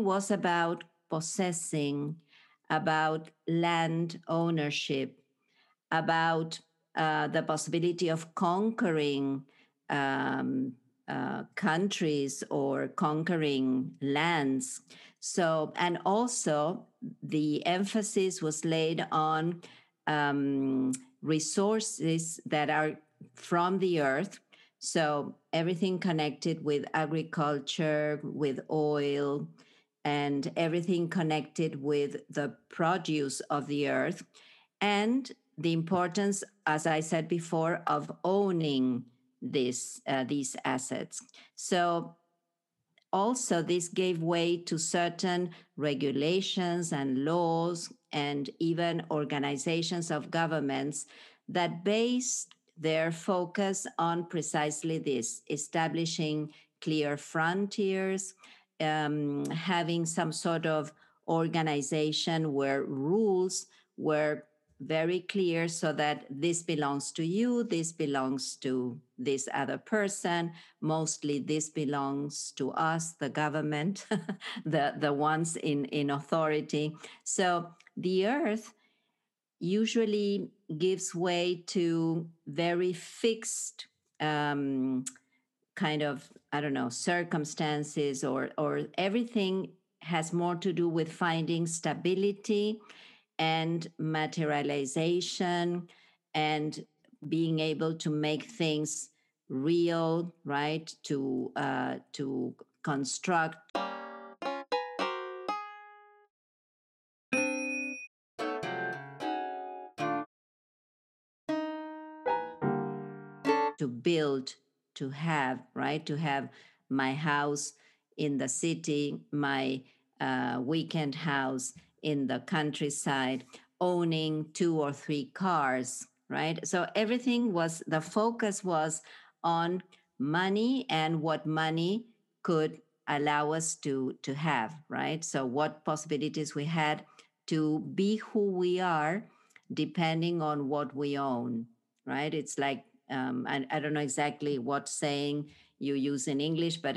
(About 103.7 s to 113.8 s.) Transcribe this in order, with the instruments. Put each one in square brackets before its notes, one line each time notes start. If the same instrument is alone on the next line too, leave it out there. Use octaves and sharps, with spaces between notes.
[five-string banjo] G3 A#3 C#4
C#4 F4
B4 G#5 A#5
F#4 G4 A#4 C5
G#4
[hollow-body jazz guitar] C4 D4 [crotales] D#7
[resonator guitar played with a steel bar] A3 B3 D#4 A4 C#5 E5
C3 F3 F#3 G#3 A3
C#3
C#4 D#4 F#4 G#4
A#2 D#3 A3 D4 F4
D#4
[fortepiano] B4 G#5 A#5
D3 G3 A#3
[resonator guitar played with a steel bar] C#4 D4 A4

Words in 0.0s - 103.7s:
was about possessing, about land ownership, about uh, the possibility of conquering um, uh, countries or conquering lands. So, and also the emphasis was laid on um, resources that are from the earth so everything connected with agriculture, with oil, and everything connected with the produce of the earth, and the importance, as I said before, of owning this uh, these assets. So also this gave way to certain regulations and laws and even organizations of governments that based their focus on precisely this establishing clear frontiers, um, having some sort of organization where rules were very clear so that this belongs to you, this belongs to this other person, mostly this belongs to us, the government, the, the ones in, in authority. So the earth usually gives way to very fixed um, kind of i don't know circumstances or or everything has more to do with finding stability and materialization and being able to make things real right? To uh, to construct